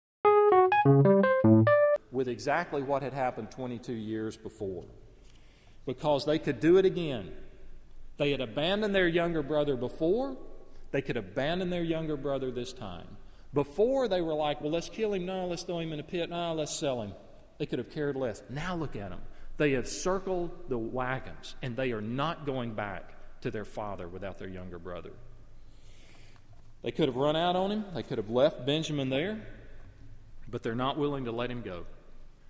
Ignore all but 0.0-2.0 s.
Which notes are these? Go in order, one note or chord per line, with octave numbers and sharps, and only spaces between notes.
G#4
F#4
G#5
C#3
G3
C5
A2
D5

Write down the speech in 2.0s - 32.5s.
with exactly what had happened 22 years before. Because they could do it again. They had abandoned their younger brother before, they could abandon their younger brother this time. Before, they were like, well, let's kill him. No, let's throw him in a pit. No, let's sell him. They could have cared less. Now look at them. They have circled the wagons, and they are not going back to their father without their younger brother. They could have run out on him, they could have left Benjamin there, but they're not willing to let him go.